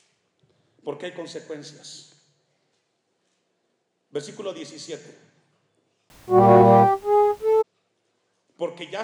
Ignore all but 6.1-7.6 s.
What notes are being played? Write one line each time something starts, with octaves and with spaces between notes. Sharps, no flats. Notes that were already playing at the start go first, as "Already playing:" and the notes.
A#2 G3 F#4
G4
F#4
G4
G#4
A4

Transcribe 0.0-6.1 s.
Porque hay consecuencias. Versículo 17.